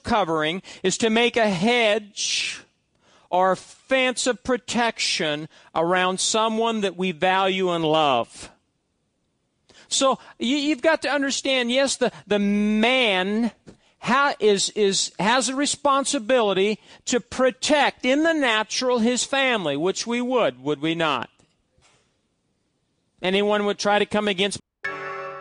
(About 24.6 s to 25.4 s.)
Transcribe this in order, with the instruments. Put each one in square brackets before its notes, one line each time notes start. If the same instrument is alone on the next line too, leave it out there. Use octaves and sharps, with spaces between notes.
[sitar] F#2 D3 [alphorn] G4 [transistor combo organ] C#5 E6 [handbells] G#6 A6 C#7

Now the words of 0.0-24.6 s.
covering is to make a hedge or fence of protection around someone that we value and love. So you, have got to understand, yes, the, the man ha, is, is, has a responsibility to protect in the natural his family, which we would, would we not? Anyone would try to come against